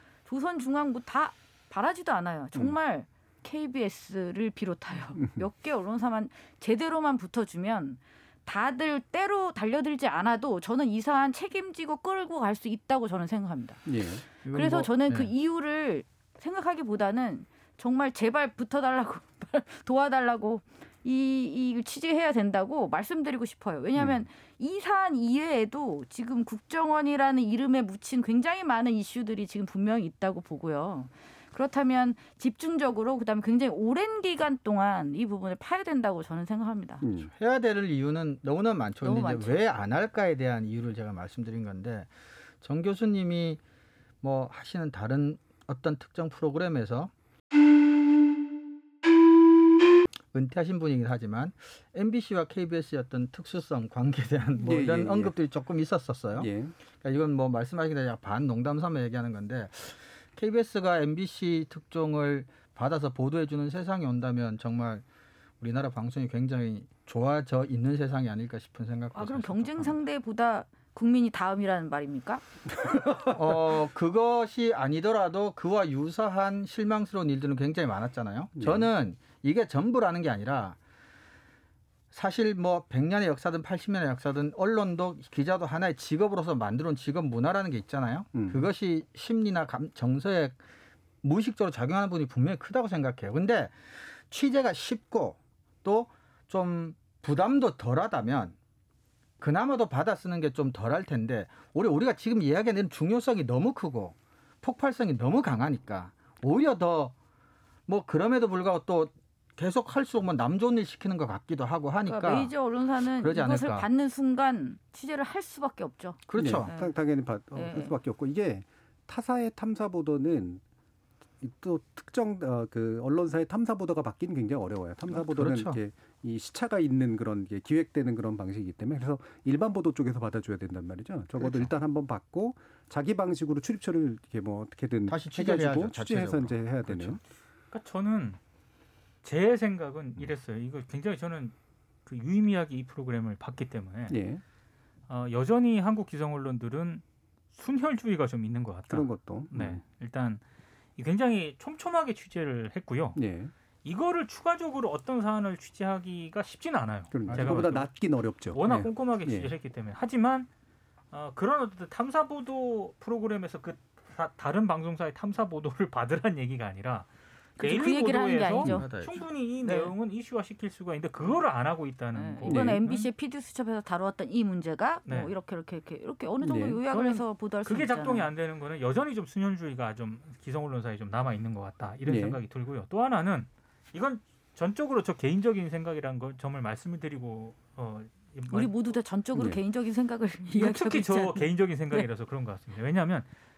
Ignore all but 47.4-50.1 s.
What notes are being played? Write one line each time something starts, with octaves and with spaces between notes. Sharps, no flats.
D4
E4
F4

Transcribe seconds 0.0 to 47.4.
조선중앙 뭐 다 바라지도 않아요. 정말 KBS를 비롯하여 몇 개 언론사만 제대로만 붙어주면 다들 때로 달려들지 않아도 저는 이 사안 책임지고 끌고 갈 수 있다고 저는 생각합니다. 예. 그래서 뭐, 저는 그 예. 이유를 생각하기보다는 정말 제발 붙어달라고 도와달라고 이, 이 취재해야 된다고 말씀드리고 싶어요. 왜냐하면 음. 이 사안 이외에도 지금 국정원이라는 이름에 묻힌 굉장히 많은 이슈들이 지금 분명히 있다고 보고요. 그렇다면 집중적으로 그다음에 굉장히 오랜 기간 동안 이 부분을 파야 된다고 저는 생각합니다. 음. 해야 될 이유는 너무나 많죠. 너무 많죠. 왜안 할까에 대한 이유를 제가 말씀드린 건데 정 교수님이 뭐 하시는 다른 어떤 특정 프로그램에서